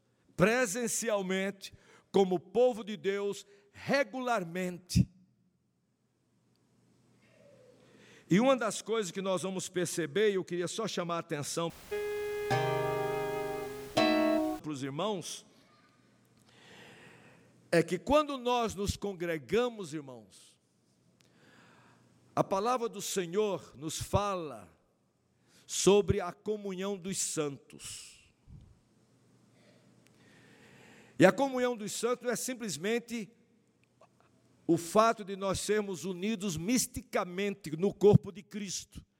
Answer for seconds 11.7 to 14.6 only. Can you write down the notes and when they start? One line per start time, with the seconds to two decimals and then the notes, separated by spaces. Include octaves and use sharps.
11.92 G#4
12.51 C3 D#3 G4
13.97 A3 A#3 D#4 F#4 E5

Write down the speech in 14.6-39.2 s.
para os irmãos, é que quando nós nos congregamos, irmãos, a palavra do Senhor nos fala sobre a comunhão dos santos. E a comunhão dos santos é simplesmente o fato de nós sermos unidos misticamente no corpo de Cristo,